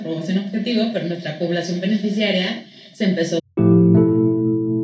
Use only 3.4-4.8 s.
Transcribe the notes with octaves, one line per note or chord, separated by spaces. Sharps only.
A2 F3 A3 E4 G4
B2 A3 E4 A4